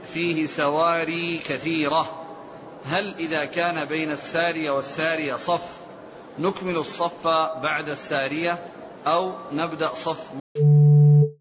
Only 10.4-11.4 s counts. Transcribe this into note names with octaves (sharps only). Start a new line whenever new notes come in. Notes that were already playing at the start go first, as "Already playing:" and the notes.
D3